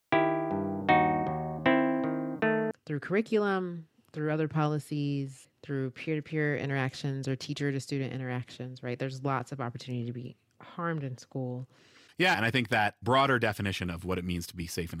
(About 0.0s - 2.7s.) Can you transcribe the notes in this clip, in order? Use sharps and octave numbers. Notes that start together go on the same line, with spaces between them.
D#3 E4 G4
G2
D#2 D#4 F#4
D#2
D#3 C4 E4
D#3
D#3 A3